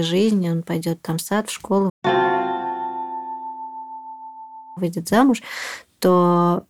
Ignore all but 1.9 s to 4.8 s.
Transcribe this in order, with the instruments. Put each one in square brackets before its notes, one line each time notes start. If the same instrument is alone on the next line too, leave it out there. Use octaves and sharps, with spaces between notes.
[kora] C4 F4 F#4 [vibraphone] A5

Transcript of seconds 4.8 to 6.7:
выйдет замуж, то